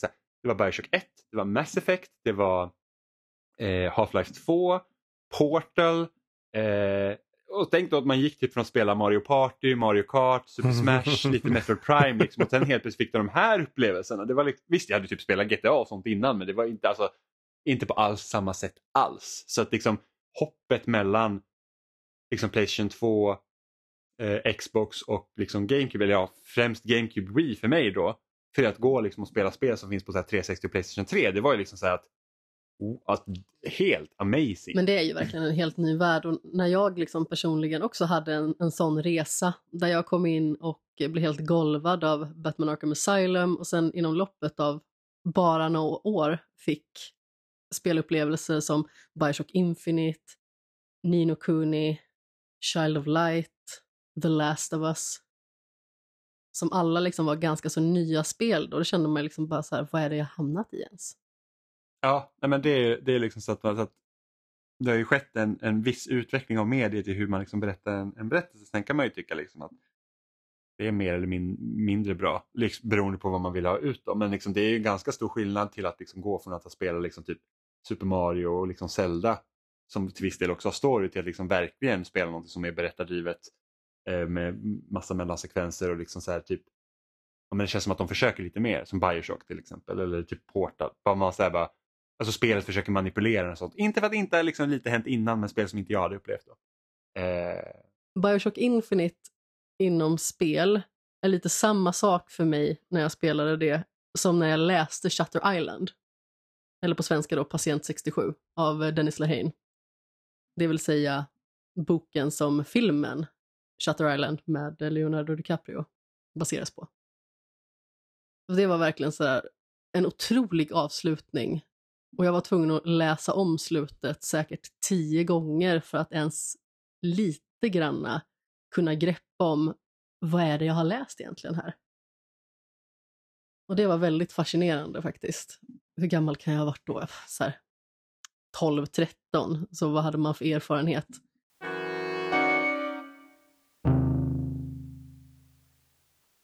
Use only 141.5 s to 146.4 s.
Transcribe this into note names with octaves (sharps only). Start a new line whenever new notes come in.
F#2 E3 F#4
C#4 D#4 D5 F#5 C#7
D#2 C3